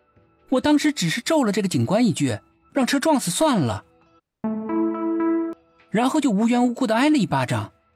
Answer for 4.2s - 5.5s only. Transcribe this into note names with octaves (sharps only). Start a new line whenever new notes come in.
A3
E4
E4
E4